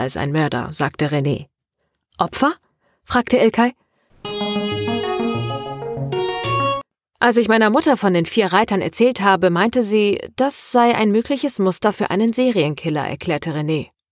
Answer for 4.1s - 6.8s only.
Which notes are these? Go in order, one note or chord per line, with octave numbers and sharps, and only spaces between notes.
G#3 G#4
G#3
G#3
G#2
A#3
F#4
A#3
A#2
C#3
C#3
A#3
C#3
F#4 A#4
F#4
A#2 C#5
C#4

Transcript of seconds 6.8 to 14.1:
Als ich meiner Mutter von den vier Reitern erzählt habe, meinte sie, das sei ein mögliches Muster für einen Serienkiller, erklärte René.